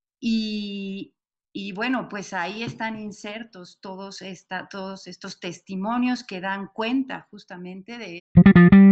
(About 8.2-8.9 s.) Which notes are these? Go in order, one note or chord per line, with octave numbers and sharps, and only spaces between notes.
F3
G3
F3
G3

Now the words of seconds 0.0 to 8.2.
Y, bueno, pues ahí están insertos todos, esta, todos estos testimonios que dan cuenta justamente de